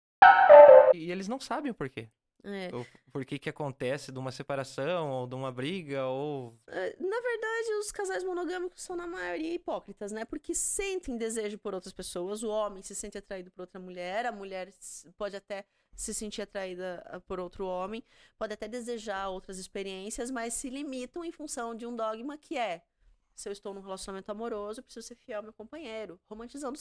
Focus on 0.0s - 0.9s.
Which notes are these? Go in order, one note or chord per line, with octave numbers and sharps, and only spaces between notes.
F#5 G5 A#5 E6 F#6 G6
D5 D#5 A5
C5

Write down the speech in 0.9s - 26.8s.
E eles não sabem o porquê. É. O porquê que acontece de uma separação, ou de uma briga, ou. É, Na verdade, os casais monogâmicos são, na maioria, hipócritas, né? Porque sentem desejo por outras pessoas. O homem se sente atraído por outra mulher, a mulher pode até se sentir atraída ah, por outro homem, pode até desejar outras experiências, mas se limitam em função de um dogma que é. Se eu estou num relacionamento amoroso, eu preciso ser fiel ao meu companheiro, romantizando o